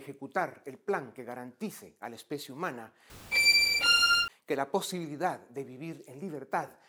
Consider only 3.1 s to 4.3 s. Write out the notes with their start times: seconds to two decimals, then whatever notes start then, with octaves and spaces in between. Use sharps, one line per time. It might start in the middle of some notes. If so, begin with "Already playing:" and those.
3.35 D7
3.84 F6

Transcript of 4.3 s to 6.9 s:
que la posibilidad de vivir en libertad